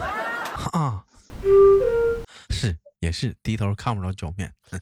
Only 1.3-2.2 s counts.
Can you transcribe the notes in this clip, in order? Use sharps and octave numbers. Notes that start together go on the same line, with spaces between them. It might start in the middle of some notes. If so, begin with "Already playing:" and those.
G4
C5
A#4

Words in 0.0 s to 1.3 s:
啊，